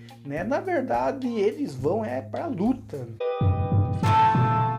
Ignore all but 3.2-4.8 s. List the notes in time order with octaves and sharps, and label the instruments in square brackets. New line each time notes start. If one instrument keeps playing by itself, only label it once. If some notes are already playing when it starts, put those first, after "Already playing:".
Already playing: [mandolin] G4 B4 D#5
[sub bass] F#2
G2
[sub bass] G#2 [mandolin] A3 C#4 F4 A4
[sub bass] A#2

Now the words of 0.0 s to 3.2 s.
Né? Na verdade, eles vão é para a luta.